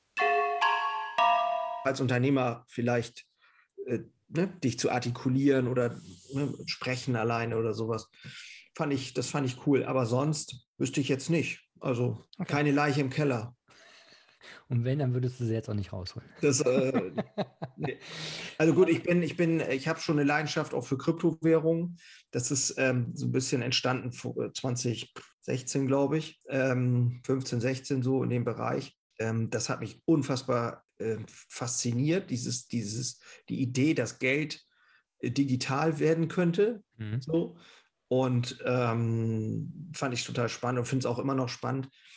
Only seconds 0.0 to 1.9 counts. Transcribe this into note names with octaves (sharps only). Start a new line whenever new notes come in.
G#4 F5 F#5 C#6 A6 E7
A5 A#5 C6 C#6 G#6 F7
E5 F5 A#5 B5 D6